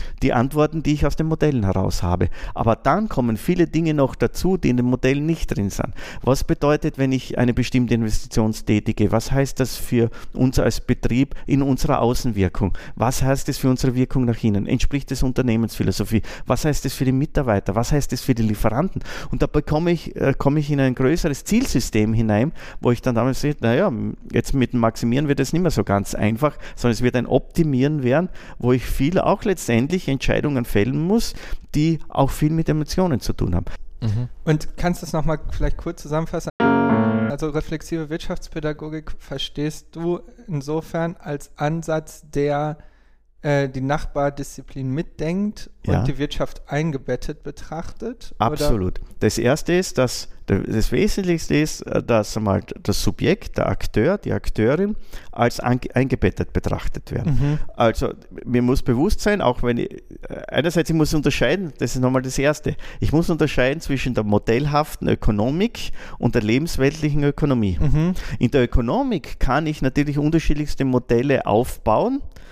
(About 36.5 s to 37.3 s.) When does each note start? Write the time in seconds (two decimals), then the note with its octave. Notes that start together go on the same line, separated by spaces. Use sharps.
36.60 F#2 C#3 A#3
36.90 A2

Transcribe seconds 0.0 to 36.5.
die Antworten, die ich aus den Modellen heraus habe. Aber dann kommen viele Dinge noch dazu, die in den Modellen nicht drin sind. Was bedeutet, wenn ich eine bestimmte Investition tätige? Was heißt das für uns als Betrieb in unserer Außenwirkung? Was heißt das für unsere Wirkung nach innen? Entspricht das Unternehmensphilosophie? Was heißt das für die Mitarbeiter? Was heißt das für die Lieferanten? Und da bekomme ich, äh, komme ich in ein größeres Zielsystem hinein, wo ich dann damals sehe, naja, jetzt mit dem Maximieren wird es nicht mehr so ganz einfach, sondern es wird ein Optimieren werden, wo ich viel auch letztendlich Entscheidungen fällen muss, die auch viel mit Emotionen zu tun haben. Mhm. Und kannst du das nochmal vielleicht kurz zusammenfassen?